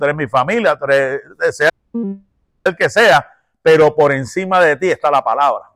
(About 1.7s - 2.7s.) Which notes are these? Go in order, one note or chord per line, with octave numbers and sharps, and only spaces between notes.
A#3
G3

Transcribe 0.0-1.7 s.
tú eres mi familia, sea